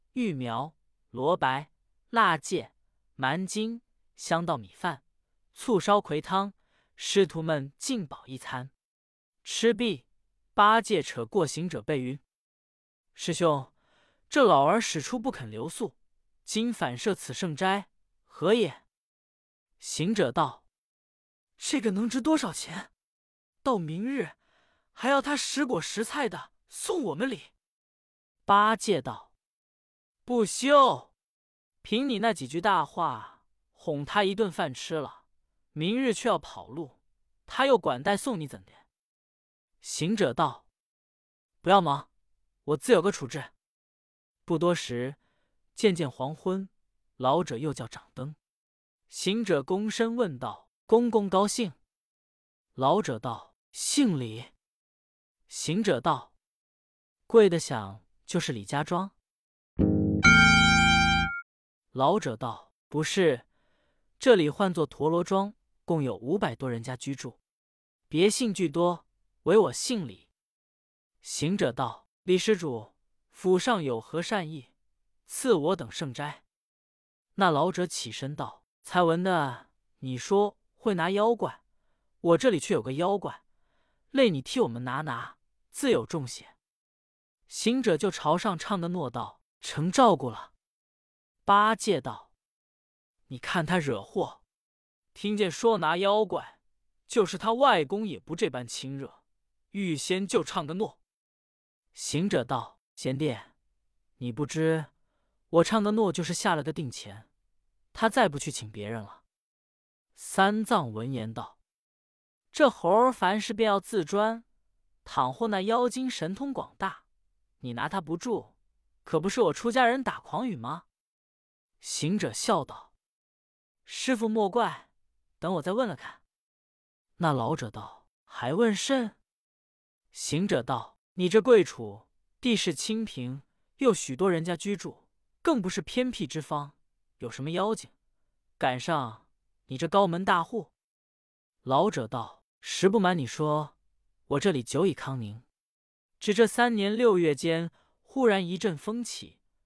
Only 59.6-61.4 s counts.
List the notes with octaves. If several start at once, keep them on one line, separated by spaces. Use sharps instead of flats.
F2 G#2 D#3
A1 E2 A2 G5 F6 C#7